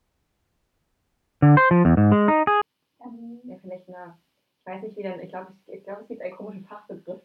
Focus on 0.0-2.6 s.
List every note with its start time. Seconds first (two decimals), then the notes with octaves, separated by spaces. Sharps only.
1.42 D3
1.57 C5
1.71 F3
1.85 E2
1.97 G#2
2.12 G#3
2.28 D#4
2.47 G#4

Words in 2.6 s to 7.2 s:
Ähm, Ja, vielleicht eine, ich weiß nicht, wie dann, ich glaube, ich, ich glaube, es gibt einen komischen Fachbegriff